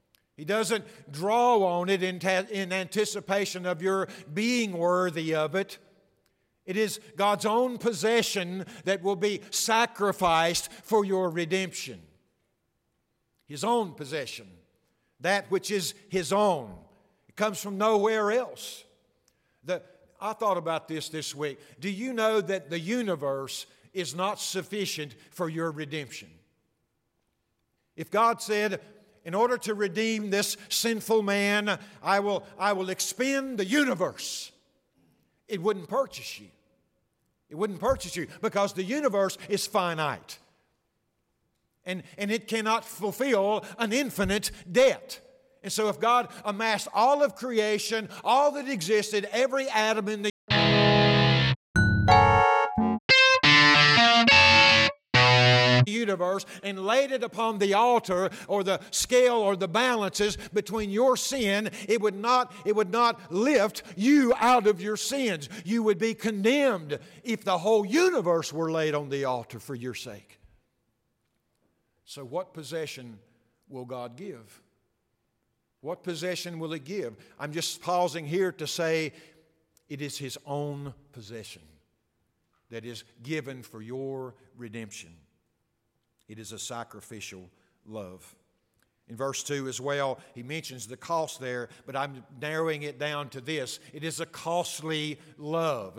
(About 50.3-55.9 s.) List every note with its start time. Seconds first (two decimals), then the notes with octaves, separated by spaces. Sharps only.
50.51 C2 E3 G#3
51.76 F1 G#2 F3 F#6
52.08 A4 A#4 C#5 F#5 G#5
52.78 F#2 A3
53.10 C5
53.44 D3
53.75 D3
53.97 A#3
54.29 C#5 A5
55.15 B2